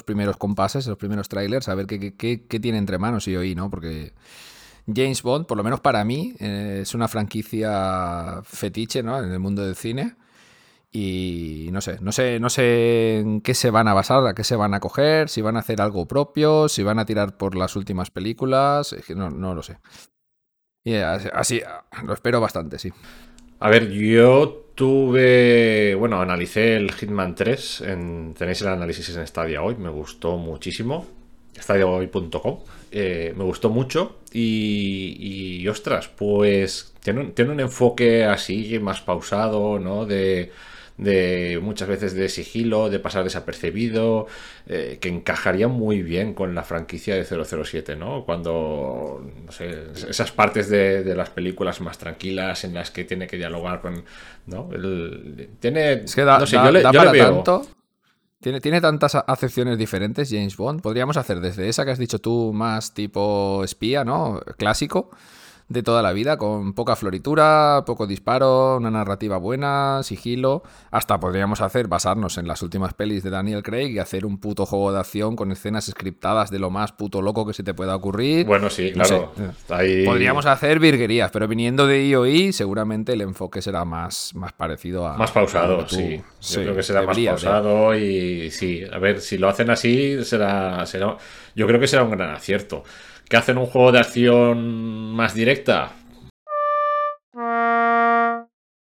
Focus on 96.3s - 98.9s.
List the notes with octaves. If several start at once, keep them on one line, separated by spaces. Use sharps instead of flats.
D5
A#3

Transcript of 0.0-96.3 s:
primeros compases, los primeros trailers, a ver qué, qué, tiene entre manos y oí, ¿no? Porque James Bond, por lo menos para mí, eh, es una franquicia fetiche, ¿no? En el mundo del cine. Y no sé, no sé, no sé en qué se van a basar, a qué se van a coger, si van a hacer algo propio, si van a tirar por las últimas películas, no, no lo sé. Y así, lo espero bastante, sí. A ver, yo tuve, bueno, analicé el Hitman 3, tenéis el análisis en Stadia hoy, me gustó muchísimo, stadiahoy.com, eh, me gustó mucho y, y ostras, pues tiene, tiene un enfoque así más pausado, ¿no? De de muchas veces de sigilo, de pasar desapercibido, eh, que encajaría muy bien con la franquicia de 007, ¿no? Cuando, no sé, esas partes de, las películas más tranquilas en las que tiene que dialogar con, ¿no? tiene, es que da, no sé, yo le, tanto. Tiene, tiene, tantas acepciones diferentes James Bond. Podríamos hacer desde esa que has dicho tú, más tipo espía, ¿no? Clásico, de toda la vida, con poca floritura, poco disparo, una narrativa buena, sigilo. Hasta podríamos hacer, basarnos en las últimas pelis de Daniel Craig y hacer un puto juego de acción con escenas scriptadas de lo más puto loco que se te pueda ocurrir. Bueno, sí, claro. Podríamos hacer virguerías, pero viniendo de IOI, seguramente el enfoque será más, más parecido a. Más pausado, sí. Yo creo que será más pausado y sí, a ver, si lo hacen así, será, será. Yo creo que será un gran acierto. ¿Que hacen un juego de acción más directa?